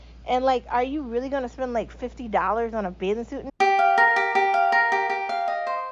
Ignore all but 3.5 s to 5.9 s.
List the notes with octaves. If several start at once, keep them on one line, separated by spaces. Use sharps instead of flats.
G4
F5
A#4
G4
G4
F5
A#4
G4
G4
F5
D#5
C5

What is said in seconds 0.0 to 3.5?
And like, are you really gonna spend like fifty dollars on a bathing suit in